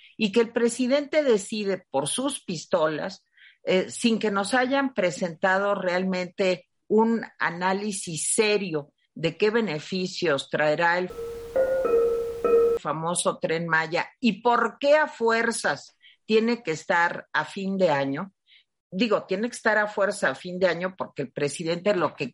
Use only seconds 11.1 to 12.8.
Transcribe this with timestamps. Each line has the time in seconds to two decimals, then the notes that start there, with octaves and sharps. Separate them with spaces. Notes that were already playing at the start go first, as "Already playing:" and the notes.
Already playing: A#4
11.56 C5
11.85 A#4
12.45 A#4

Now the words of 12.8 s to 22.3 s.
famoso tren Maya y por qué a fuerzas tiene que estar a fin de año. Digo, tiene que estar a fuerza a fin de año porque el presidente lo que